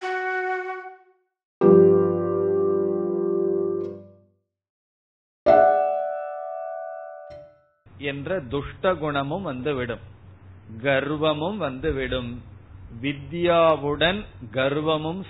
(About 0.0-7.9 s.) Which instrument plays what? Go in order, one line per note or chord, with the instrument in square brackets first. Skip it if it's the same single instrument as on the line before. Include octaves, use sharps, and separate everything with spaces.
[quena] F#4
[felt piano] G2 F3 B3 F4 G4
D5 E5 F#5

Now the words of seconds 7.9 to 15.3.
என்ற துஷ்ட குணமும் வந்துவிடும். கர்வமும் வந்துவிடும். வித்யாவுடன் கர்வமும்